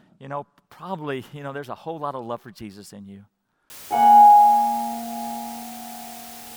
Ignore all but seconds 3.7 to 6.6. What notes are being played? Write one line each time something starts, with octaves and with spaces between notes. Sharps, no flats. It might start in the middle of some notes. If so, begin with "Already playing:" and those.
A#3 F#5 G#5